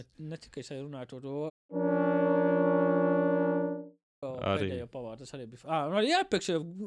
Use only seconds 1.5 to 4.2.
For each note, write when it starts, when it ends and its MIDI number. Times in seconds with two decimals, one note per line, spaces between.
1.72 3.89 53
1.72 3.89 61
1.72 3.89 62
1.72 3.89 70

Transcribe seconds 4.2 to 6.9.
Arī. pēdējo pavāru, tas arī bija. Ah, un arī jāpiekš